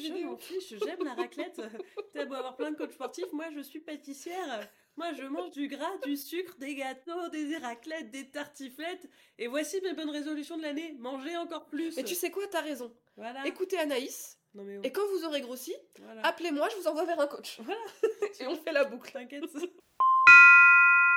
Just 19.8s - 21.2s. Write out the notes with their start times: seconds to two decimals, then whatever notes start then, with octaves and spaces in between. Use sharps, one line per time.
20.00 C6
20.27 F6 B6 D#7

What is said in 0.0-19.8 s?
Je m'en vidéo. fiche, j'aime la raclette. T'as beau avoir plein de coachs sportifs, moi je suis pâtissière. Moi je mange du gras, du sucre, des gâteaux, des raclettes, des tartiflettes. Et voici mes bonnes résolutions de l'année. Manger encore plus. Mais tu sais quoi, t'as raison. Voilà. Écoutez Anaïs, Non mais oh, et quand vous aurez grossi, voilà. appelez-moi, je vous envoie vers un coach. Voilà. et on fait la boucle. T'inquiète.